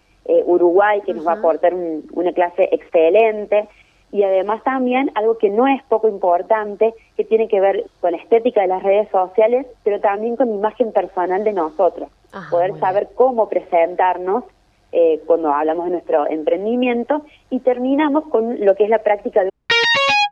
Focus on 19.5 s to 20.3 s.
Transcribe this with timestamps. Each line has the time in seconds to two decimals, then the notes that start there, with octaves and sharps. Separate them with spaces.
19.71 A#4
19.84 A#5
19.97 C#5
20.10 G#5